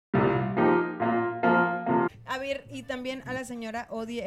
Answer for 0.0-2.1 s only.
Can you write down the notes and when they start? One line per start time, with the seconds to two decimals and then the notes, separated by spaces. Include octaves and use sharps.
0.14 C2 A#2 G3
0.57 F3 A#3 D#4 G4
1.00 A#2 A#3 F4
1.43 F3 A#3 F4 A#4
1.86 C3 F3 A#3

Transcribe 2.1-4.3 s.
A ver, y también a la señora Odie,